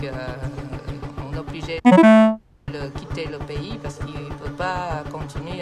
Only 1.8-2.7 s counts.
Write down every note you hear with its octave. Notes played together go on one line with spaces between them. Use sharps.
B3
F#3
E4
A3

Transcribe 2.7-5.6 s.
de quitter le pays parce qu'il ne peut pas continuer